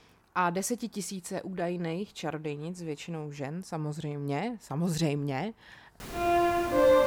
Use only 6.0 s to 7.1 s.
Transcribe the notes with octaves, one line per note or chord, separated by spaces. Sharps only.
F4
D4 C5